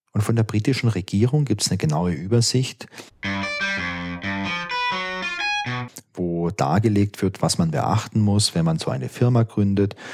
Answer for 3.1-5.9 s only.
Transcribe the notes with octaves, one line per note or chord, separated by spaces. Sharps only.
G2
D5
G3
F2
G2
F3
B4
F#3
F4
G#5
B2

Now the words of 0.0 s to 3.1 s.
Und von der britischen Regierung gibt es eine genaue Übersicht,